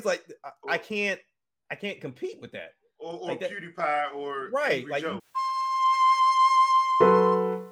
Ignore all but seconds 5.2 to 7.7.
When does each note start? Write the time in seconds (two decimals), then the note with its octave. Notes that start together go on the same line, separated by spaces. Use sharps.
5.35 C6
7.00 F#3 A4 B4